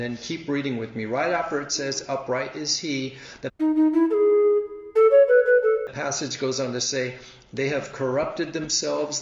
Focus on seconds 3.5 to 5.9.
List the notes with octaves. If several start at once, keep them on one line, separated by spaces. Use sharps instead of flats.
D#4
D#4
E4
A4
G#4
A4
C#5
B4
B4
A4